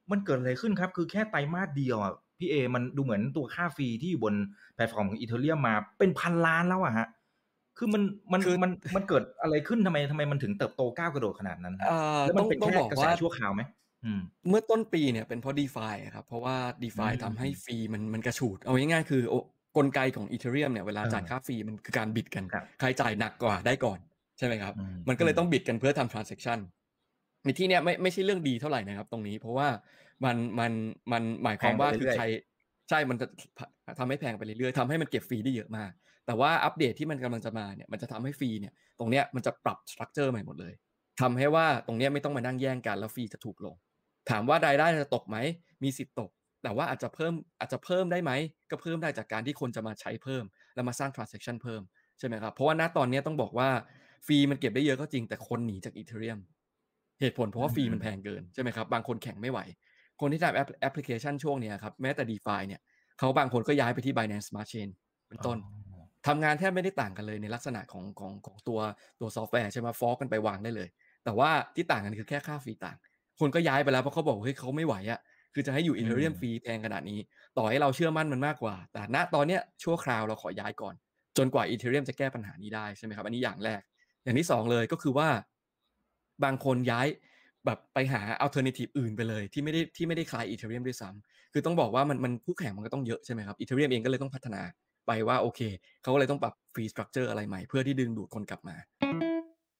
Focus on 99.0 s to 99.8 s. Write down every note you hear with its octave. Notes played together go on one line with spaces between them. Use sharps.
C#4
E3
E4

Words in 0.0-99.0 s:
มันเกิดอะไรขึ้นครับ คือแค่ไตรมาสเดียว พี่เอมันดูเหมือนตัวค่า fee ที่อยู่บน แพลตฟอร์มของ Ethereum มาเป็นพันล้านแล้วอะฮะ คือมันมันคือมันมันเกิดอะไรขึ้นทำไมทำไมมันถึงเติบโตก้าวกระโดดขนาดนั้นแล้วมันเป็นแค่กระแสชั่วคราวไหม เมื่อต้นปีเนี่ยเป็นเพราะ d e f าครับเพราะว่า DeFi ทำให้ fee มันมันกระฉูด เอาง่ายๆคือ กลไกของ Ethereum เนี่ยเวลาจ่ายค่า fee มันคือการ bid กัน ใครจ่ายหนักกว่าได้ก่อนใช่ไหมครับ มันก็เลยต้อง bid กันเพื่อทำ transaction ในที่เนี้ยไม่ไม่ใช่เรื่องดีเท่าไหร่นะครับ ตรงนี้เพราะว่ามันมันมันหมายความว่าคือใครใช่มันจะ ทำให้แพงไปเรื่อยๆทำให้มันเก็บ fee ได้เยอะมาก แต่ว่าอัปเดตที่มันกำลังจะมาเนี่ยมันจะทำให้ fee เนี่ยตรงเนี้ยมันจะปรับ structure ใหม่หมดเลย ทำให้ว่าตรงเนี้ยไม่ต้องมานั่งแย่งกันแล้ว fee จะถูกลง ถามว่ารายได้จะตกไหมมีสิทธิ์ตกแต่ว่าอาจจะเพิ่มอาจจะเพิ่มได้ไหมก็เพิ่มได้จากการที่คนจะมาใช้เพิ่ม แล้วมาสร้าง transaction เพิ่ม ใช่ไหมครับเพราะว่าณตอนนี้ต้องบอกว่า fee มันเก็บได้เยอะก็จริงแต่คนหนีจาก Ethereum เหตุผลเพราะว่า fee มันแพงเกินใช่ไหมครับบางคนแข่งไม่ไหว คนที่ทำแอปพลิเคชันช่วงนี้ครับแม้แต่ d e f าเนี่ย เขาบางคนก็ย้ายไปที่ Binance Smart Chain เป็นต้นทำงานแทบไม่ได้ต่างกันเลยในลักษณะของของของตัว ตัวซอฟต์แวร์ใช่ไหม fork กันไปวางได้เลย แต่ว่าที่ต่างกันคือแค่ค่า fee ต่าง คนก็ย้ายไปแล้วเพราะเขาบอกเฮ้ยเขาไม่ไหวอะ คือจะให้อยู่ Ethereum fee แพงขนาดนี้ ต่อให้เราเชื่อมั่นมันมากกว่า แต่ณตอนเนี้ยชั่วคราวเราขอย้ายก่อน จนกว่า Ethereum จะแก้ปัญหานี้ได้ใช่ไหมครับ อันนี้อย่างแรก อย่างที่สองเลยก็คือว่าบางคนย้าย แบบไปหา alternative อื่นไปเลยที่ไม่ได้ที่ไม่ได้คล้าย Ethereum ด้วยซ้ำคือต้องบอกว่ามันมันคู่แข่งมันก็ต้องเยอะใช่ไหมครับ Ethereum เองก็เลยต้องพัฒนา ไปว่าโอเค เขาก็เลยต้องปรับ fee structure อะไรใหม่เพื่อที่ดึงดูดคนกลับมา